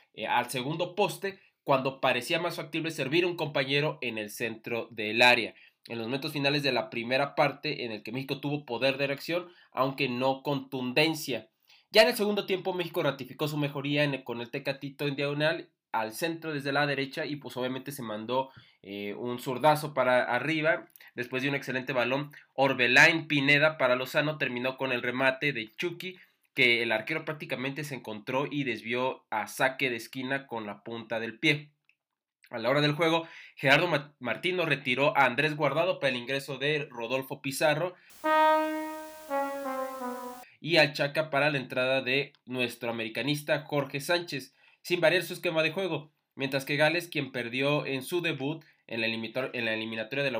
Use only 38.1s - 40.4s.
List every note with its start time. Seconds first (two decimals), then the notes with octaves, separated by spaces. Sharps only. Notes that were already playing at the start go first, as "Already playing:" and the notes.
38.25 D#4
39.30 C#4
39.65 C4
40.00 B3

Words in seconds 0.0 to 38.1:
eh, al segundo poste cuando parecía más factible servir un compañero en el centro del área. En los momentos finales de la primera parte, en el que México tuvo poder de reacción, aunque no contundencia. Ya en el segundo tiempo, México ratificó su mejoría con el Tecatito en diagonal al centro desde la derecha y pues obviamente se mandó eh, un zurdazo para arriba después de un excelente balón Orbelain Pineda para Lozano terminó con el remate de Chucky que el arquero prácticamente se encontró y desvió a saque de esquina con la punta del pie. A la hora del juego Gerardo Martino retiró a Andrés Guardado para el ingreso de Rodolfo Pizarro